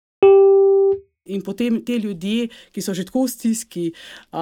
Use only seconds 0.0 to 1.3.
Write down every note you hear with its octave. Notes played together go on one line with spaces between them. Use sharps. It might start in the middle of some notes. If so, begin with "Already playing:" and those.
G4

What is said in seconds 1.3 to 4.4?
In potem te ljudje, ki so že tako v stiski,